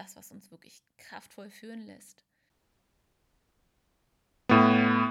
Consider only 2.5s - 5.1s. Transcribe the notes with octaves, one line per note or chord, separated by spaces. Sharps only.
A2 B3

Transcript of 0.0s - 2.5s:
das, was uns wirklich kraftvoll fühlen lässt,